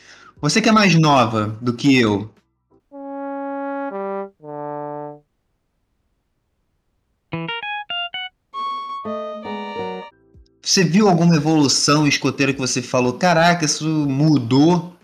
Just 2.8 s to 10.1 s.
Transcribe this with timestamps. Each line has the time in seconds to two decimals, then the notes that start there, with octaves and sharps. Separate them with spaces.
2.94 C#4
3.91 G3
4.42 D3
7.33 E3
7.48 A#4
7.63 G#5
7.90 F5
8.14 F#5
8.54 C#6
9.05 A3 D#5
9.45 G#3 B3 D5 A#5
9.76 F#3 A#4